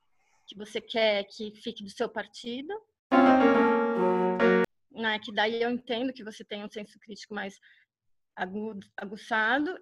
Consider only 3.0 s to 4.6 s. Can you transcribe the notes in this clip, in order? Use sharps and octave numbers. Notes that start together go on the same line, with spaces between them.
C4 C#4 F4
C4 D#4
A#3 C#4
A3 A#3 C#4
F#3
F#3 A#3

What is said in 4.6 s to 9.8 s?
né? Que daí eu entendo que você tem um senso crítico mais aguçado.